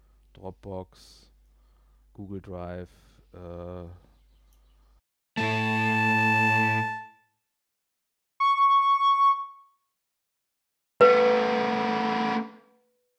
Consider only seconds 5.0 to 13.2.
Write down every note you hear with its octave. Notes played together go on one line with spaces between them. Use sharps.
A2 A3 A5
C#6
A3 B3 B4